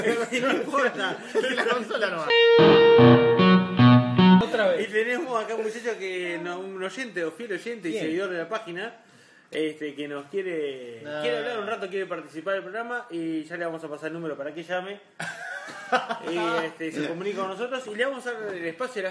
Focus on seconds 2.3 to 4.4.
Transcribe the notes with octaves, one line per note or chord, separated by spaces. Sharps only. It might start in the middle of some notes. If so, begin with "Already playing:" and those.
Already playing: A#4
E3 G#3
B2
F#3
B2
F#3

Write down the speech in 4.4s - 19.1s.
Otra Y vez. tenemos acá un muchacho que, no, un oyente o fiel oyente y seguidor de la página, este, que nos quiere, No. quiere hablar un rato, quiere participar del programa y ya le vamos a pasar el número para que llame. Y este, se comunica con nosotros y le vamos a dar el espacio a la